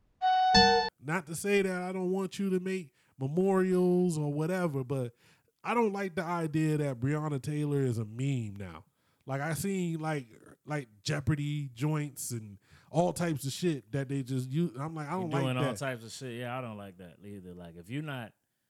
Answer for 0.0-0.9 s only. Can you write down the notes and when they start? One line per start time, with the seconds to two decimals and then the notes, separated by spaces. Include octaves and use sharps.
0.22 F#5
0.55 A#4 A5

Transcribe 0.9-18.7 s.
Not to say that I don't want you to make memorials or whatever, but I don't like the idea that Breonna Taylor is a meme now. Like I seen like like Jeopardy joints and all types of shit that they just use. I'm like I don't like that. doing like all types of shit. Yeah, I don't like that either. Like if you're not